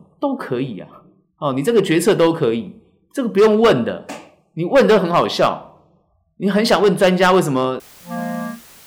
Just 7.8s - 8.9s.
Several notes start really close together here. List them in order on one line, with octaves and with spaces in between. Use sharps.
F3 A#3 G#3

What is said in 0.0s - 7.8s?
都可以啊！哦，你这个决策都可以这个不用问的，你问都很好笑。你很想问专家为什么？